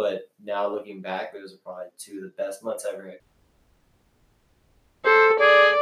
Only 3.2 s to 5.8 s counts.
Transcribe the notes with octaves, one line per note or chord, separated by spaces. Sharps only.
A4 C5
G#4 D5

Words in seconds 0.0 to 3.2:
But now looking back, those are probably two of the best months I ever had